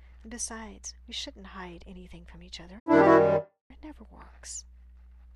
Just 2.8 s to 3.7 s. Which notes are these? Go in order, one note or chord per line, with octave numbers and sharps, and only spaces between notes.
F#2 D#3 G3 D4 E4
G4
E4 F#4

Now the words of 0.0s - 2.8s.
Besides, we shouldn't hide anything from each other.